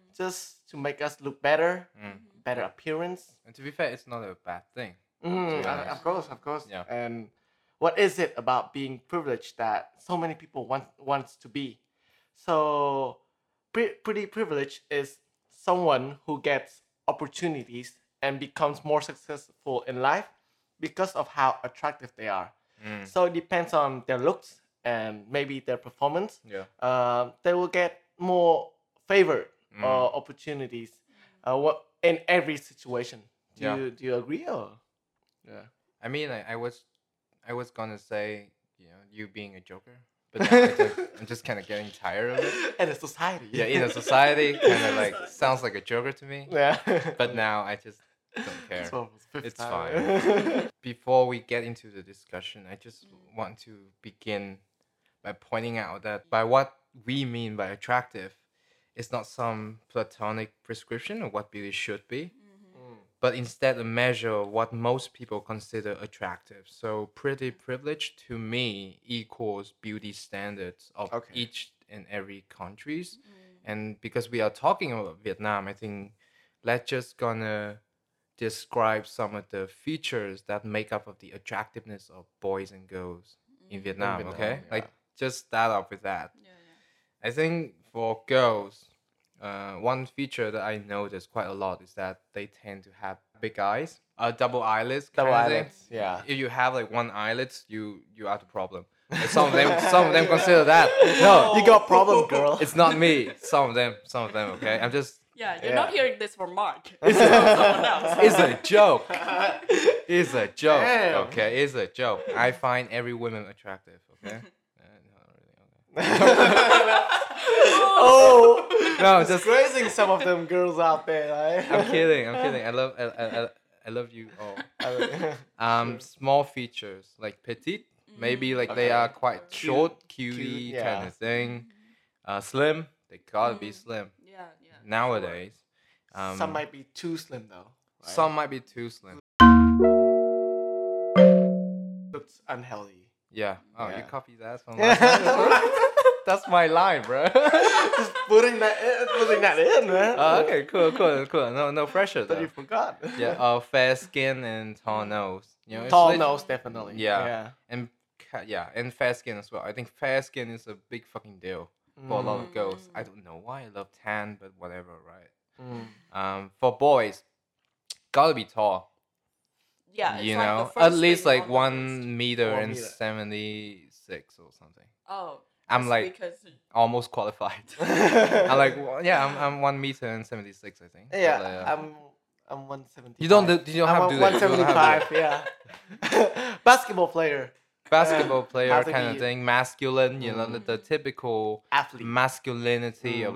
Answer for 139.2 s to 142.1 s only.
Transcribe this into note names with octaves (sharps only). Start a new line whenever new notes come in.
D#2 A#3 E4 C6 F6
F#4 A#4 E5
F#3 C5 D5